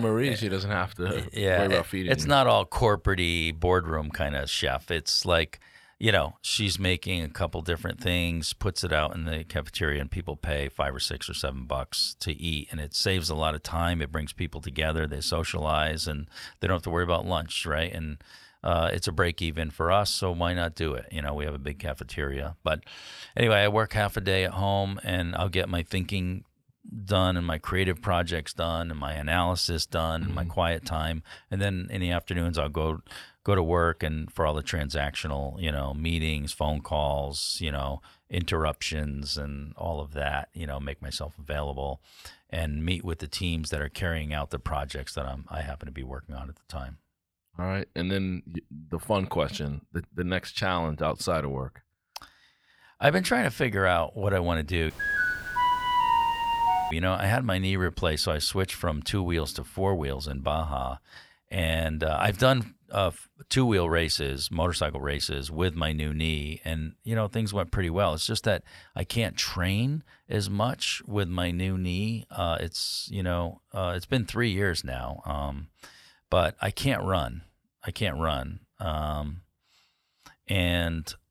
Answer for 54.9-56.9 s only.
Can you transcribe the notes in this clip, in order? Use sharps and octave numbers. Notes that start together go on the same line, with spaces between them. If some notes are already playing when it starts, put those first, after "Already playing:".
G#6
F#6
B5
B5
A#5
F#5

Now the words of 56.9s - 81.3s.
You know, I had my knee replaced, so I switched from two wheels to four wheels in Baja, and uh, I've done uh, two wheel races, motorcycle races with my new knee, and you know things went pretty well. It's just that I can't train as much with my new knee. Uh, it's you know uh, it's been three years now, um, but I can't run. I can't run. Um, and